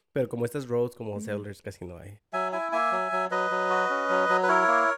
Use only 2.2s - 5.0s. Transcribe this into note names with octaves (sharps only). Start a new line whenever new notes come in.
F#3 E5 G#5
E4 E5 G#5
A#3 E5 G#5
F#3
F#3
F#3 B4 D#5
F#3
F#4
C#4
F#3
F#3
B4
E4 A#4 C#5
A#3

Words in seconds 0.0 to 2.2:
pero como estas roads, como Ujú. settlers, casi no hay.